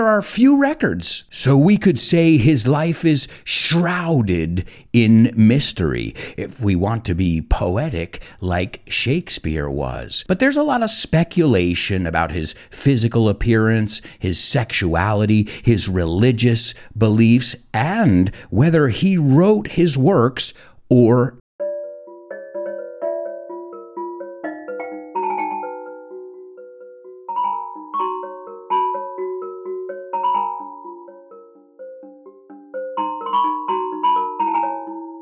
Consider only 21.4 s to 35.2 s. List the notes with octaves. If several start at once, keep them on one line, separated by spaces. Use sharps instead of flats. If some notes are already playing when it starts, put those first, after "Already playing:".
F4 D5
B4
F4
G#4 C#5 D#5
F4 D5
C#5 D#5
B4
F4 D5 E5
C#5
F4
A#4
F4
C#5
D#4 D#5 F5
B4
F5 G5
D#4
F#4 A#5
A5
G#5
D#4 G5 A5
G5 A5
B4
B4
F#4
F#4
B4
B4
F#4
C#5 A#5
B5
G#5 A#5
A#4
D#4
C#6
F#4 A#5 C6
C#5
A#4
F#4 A5 B5
C#5
F#4
A#4
F#4
C#5
C#5 A#5
B5
A#4 G#5 A#5
D4
F4
C#5
A#4
D4
C5
D4
G4
D4
C5
D#4 A#5 C6
A#4
C6
B5 C#6
D#4
F#4 A#5 C6
D#4
A5 B5
A#4
E4 A#5
A5
G#5 A#5
C#5
E4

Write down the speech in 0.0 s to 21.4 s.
are few records. So we could say his life is shrouded in mystery, if we want to be poetic, like Shakespeare was. But there's a lot of speculation about his physical appearance, his his sexuality, his religious beliefs, and whether he wrote his works or